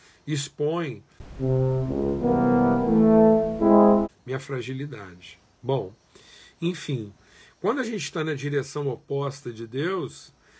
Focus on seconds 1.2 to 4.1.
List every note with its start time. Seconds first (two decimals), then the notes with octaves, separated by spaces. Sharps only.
1.40 C3
1.87 C#2
2.19 F#2 C3 E3 G3 A#3 B3
2.86 E3 A3
3.61 G#3 C4 E4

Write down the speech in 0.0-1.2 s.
expõe